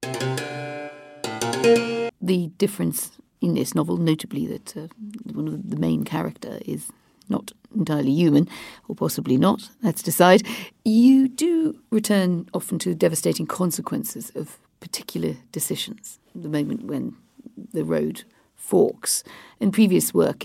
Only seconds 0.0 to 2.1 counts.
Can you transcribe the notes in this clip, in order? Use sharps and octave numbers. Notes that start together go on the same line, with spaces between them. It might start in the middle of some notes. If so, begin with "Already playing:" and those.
C3
A#2
C3
D3
A2
A#2
C3
A#3
A#3